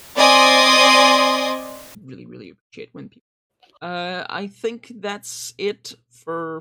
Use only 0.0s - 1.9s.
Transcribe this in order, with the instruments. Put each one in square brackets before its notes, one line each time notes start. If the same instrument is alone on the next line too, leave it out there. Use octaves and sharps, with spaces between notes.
[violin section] C4 D5 D#5 G#5 C6 D#6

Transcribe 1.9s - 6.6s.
really really appreciate when people. Uh, I think that's it for